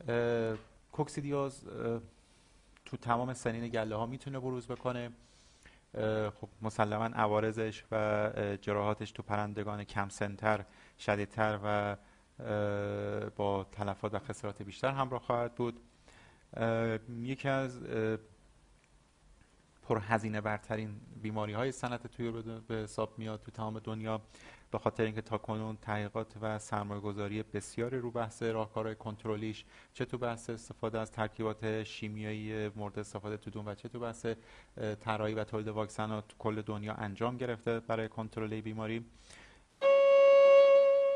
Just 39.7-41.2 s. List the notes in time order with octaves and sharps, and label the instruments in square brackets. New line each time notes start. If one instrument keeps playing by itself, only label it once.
[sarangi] C#5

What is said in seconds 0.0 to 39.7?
کوکسیدیوز تو تمام سنین گله ها می‌تونه بروز بکنه. خب مسلما عوارضش و جراحاتش تو پرندگان کم سنتر شدیدتر و با تلفات و خسارات بیشتر همراه خواهد بود. یکی از پرهزینه برترین بیماری های صنعت توی به حساب میاد تو تمام دنیا. به خاطر اینکه تا کنون تحقیقات و سرمایه گذاری بسیاری رو بحث راهکارهای کنترلیش چه تو بحث استفاده از ترکیبات شیمیایی مورد استفاده تو دون و چه تو بحث طراحی و تولید واکسن تو کل دنیا انجام گرفته برای کنترل بیماری.